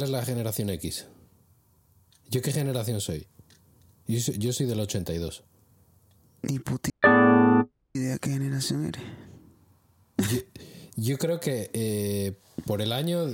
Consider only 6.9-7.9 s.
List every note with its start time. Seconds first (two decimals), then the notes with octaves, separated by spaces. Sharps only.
7.04 A2 B3 D4 G#4 D5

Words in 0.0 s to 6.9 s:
es la generación X? ¿Yo qué generación soy? Yo soy, yo soy del 82. Ni puta